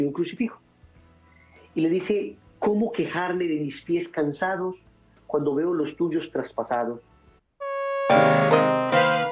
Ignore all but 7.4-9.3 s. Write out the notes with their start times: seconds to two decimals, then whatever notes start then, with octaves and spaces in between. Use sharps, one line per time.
7.62 C#5
8.10 C3 D#3 G3 G#3 A#3
8.51 C4 A#4 D#5
8.92 D#3 A#3 B4 C5 F5